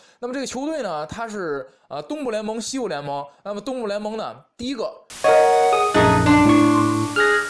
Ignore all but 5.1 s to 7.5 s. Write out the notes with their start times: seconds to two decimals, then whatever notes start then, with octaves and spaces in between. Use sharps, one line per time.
5.24 A#4 C#5 D#5 F#5
5.72 G#4 D#6
5.94 A#1 F#2 A3 D#4 G#4 F#6
6.26 D4 C6
6.45 A2 C#6
7.16 G#4 F6 F#6 A#6